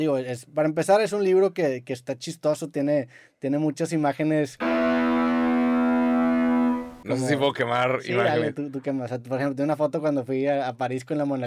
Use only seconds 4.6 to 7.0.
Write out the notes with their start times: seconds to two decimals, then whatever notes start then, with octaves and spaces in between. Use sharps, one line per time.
4.62 B3 E4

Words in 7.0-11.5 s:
No sé si puedo quemar Sí, dale, imágenes. tú, tú. O sea, por ejemplo, tengo una foto cuando fui a, a París con la Mona